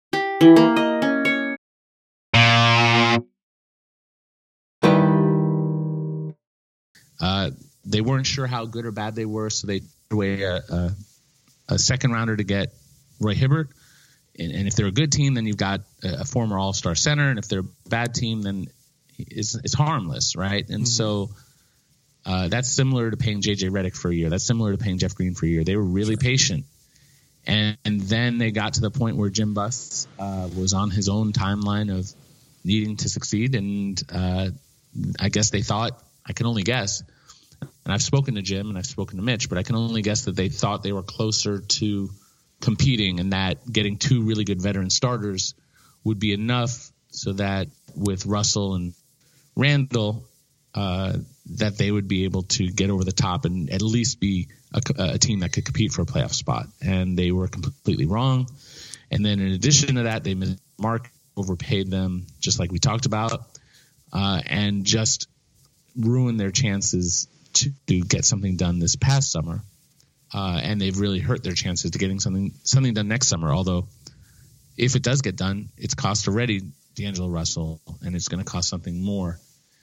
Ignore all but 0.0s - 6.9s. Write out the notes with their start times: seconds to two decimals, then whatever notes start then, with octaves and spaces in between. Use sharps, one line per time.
0.13 G4
0.41 E3
0.56 A#3
0.76 D#5
1.02 C#4
1.25 C#5
2.35 A#2
4.83 D#3 G3 E4 G4 B4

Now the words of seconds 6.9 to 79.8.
Uh, they weren't sure how good or bad they were, so they threw away a, a, a second rounder to get Roy Hibbert. And, and if they're a good team, then you've got a, a former All Star center, and if they're a bad team, then it's it's harmless, right? And so. Uh, that's similar to paying JJ Redick for a year. That's similar to paying Jeff Green for a year. They were really patient. And, and then they got to the point where Jim Buss uh, was on his own timeline of needing to succeed. And uh, I guess they thought, I can only guess, and I've spoken to Jim and I've spoken to Mitch, but I can only guess that they thought they were closer to competing and that getting two really good veteran starters would be enough so that with Russell and Randle, uh, that they would be able to get over the top and at least be a, a team that could compete for a playoff spot. And they were completely wrong. And then in addition to that, they missed mark overpaid them, just like we talked about, uh, and just ruined their chances to, to get something done this past summer. Uh, and they've really hurt their chances to getting something something done next summer. Although, if it does get done, it's cost already D'Angelo Russell, and it's going to cost something more